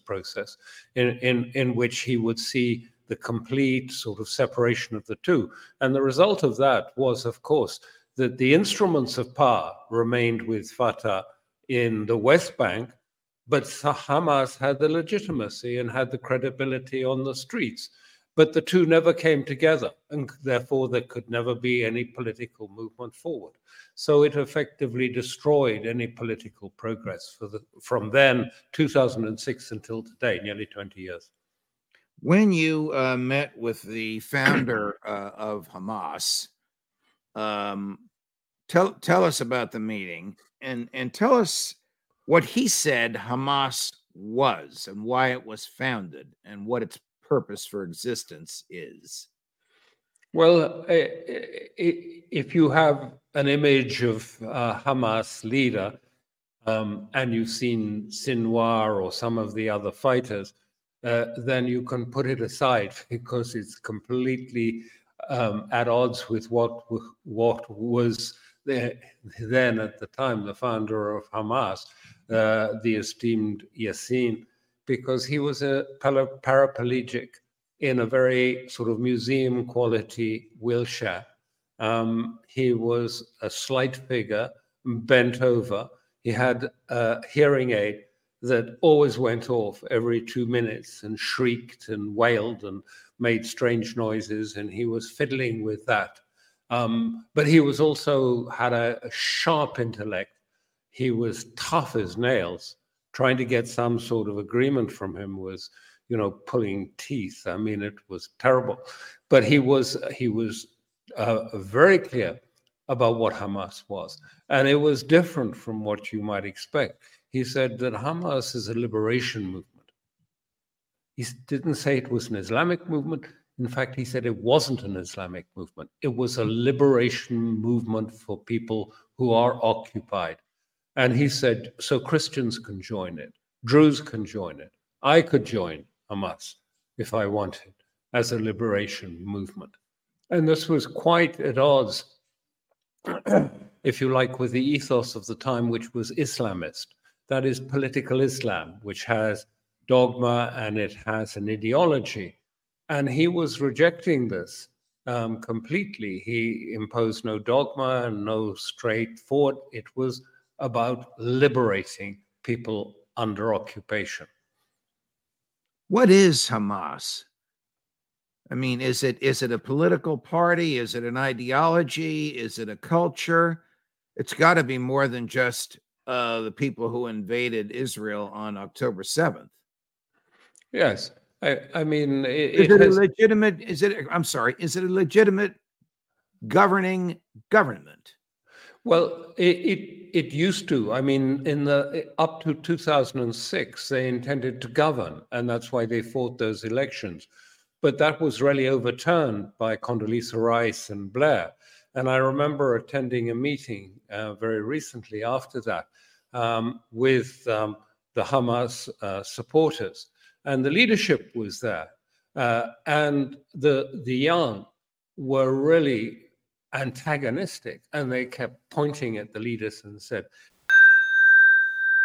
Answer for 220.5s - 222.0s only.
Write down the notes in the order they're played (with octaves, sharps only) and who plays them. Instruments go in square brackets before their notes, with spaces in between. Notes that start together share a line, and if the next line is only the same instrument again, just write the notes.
[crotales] G6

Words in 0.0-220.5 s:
process, in, in, in which he would see the complete sort of separation of the two. And the result of that was, of course, that the instruments of power remained with Fatah in the West Bank, but Hamas had the legitimacy and had the credibility on the streets. But the two never came together, and therefore there could never be any political movement forward. So it effectively destroyed any political progress the, from then, 2006, until today, nearly 20 years. When you uh, met with the founder uh, of Hamas, um, tell tell us about the meeting and and tell us what he said Hamas was and why it was founded and what its purpose for existence is? Well, if you have an image of a Hamas leader um, and you've seen Sinwar or some of the other fighters, uh, then you can put it aside because it's completely um, at odds with what what was then at the time the founder of Hamas, uh, the esteemed Yassin because he was a paraplegic in a very sort of museum quality wheelchair. Um, he was a slight figure, bent over. He had a hearing aid that always went off every two minutes and shrieked and wailed and made strange noises, and he was fiddling with that. Um, but he was also had a, a sharp intellect. He was tough as nails. Trying to get some sort of agreement from him was you know pulling teeth. I mean it was terrible. But he was he was uh, very clear about what hamas was. And it was different from what you might expect. He said that hamas is a liberation movement. He didn't say it was an islamic movement in mm. fact he said it wasn't an islamic movement it was a liberation movement for people who are occupied and he said, so Christians can join it, Druze can join it. I could join Hamas if I wanted as a liberation movement. And this was quite at odds, if you like, with the ethos of the time, which was Islamist. That is political Islam, which has dogma and it has an ideology. And he was rejecting this um, completely. He imposed no dogma and no straightforward. It was about liberating people under occupation. What is Hamas? I mean, is it is it a political party? Is it an ideology? Is it a culture? It's got to be more than just uh, the people who invaded Israel on October seventh. Yes, I, I mean, it, Is it it a legitimate? Is it? I'm sorry. Is it a legitimate governing government? Well, it, it it used to. I mean, in the up to 2006, they intended to govern, and that's why they fought those elections. But that was really overturned by Condoleezza Rice and Blair. And I remember attending a meeting uh, very recently after that um, with um, the Hamas uh, supporters, and the leadership was there, uh, and the the young were really antagonistic and they kept pointing at the leaders and said